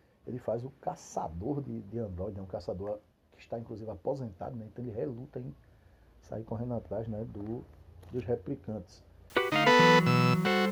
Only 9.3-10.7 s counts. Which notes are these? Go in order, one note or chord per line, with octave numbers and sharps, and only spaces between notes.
F#4 G4 B4
D3 A3 D#4 F5
B3 A4 B4
E3 F#3
B2 E6
G3 F#4 A4 C5